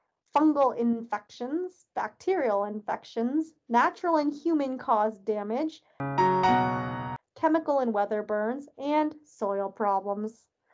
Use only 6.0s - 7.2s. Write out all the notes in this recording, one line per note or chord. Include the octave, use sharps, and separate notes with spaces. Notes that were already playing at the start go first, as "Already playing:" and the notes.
Already playing: C#3
F#3 A#5
F#5 A#5
B2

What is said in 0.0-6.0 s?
fungal infections, bacterial infections, natural and human caused damage,